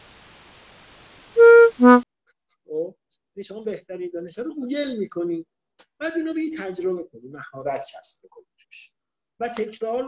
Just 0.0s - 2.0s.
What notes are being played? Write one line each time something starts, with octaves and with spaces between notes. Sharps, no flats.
A#4
B3